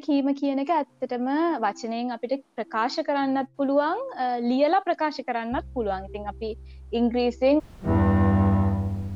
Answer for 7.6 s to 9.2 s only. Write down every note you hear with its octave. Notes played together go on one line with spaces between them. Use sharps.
E2 G2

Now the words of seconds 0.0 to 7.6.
කීම කියන එක ඇත්තටම වචනයෙන් අපිට ප්‍රකාශ කරන්නත් පුළුවන් ලියලා ප්‍රකාශ කරන්නත් පුළුවන්. ඉතින් අපි ඉංග්‍රීසින්